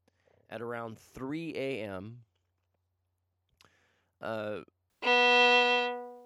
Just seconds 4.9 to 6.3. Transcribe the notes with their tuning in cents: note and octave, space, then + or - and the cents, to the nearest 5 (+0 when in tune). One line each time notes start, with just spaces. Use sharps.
B3 -15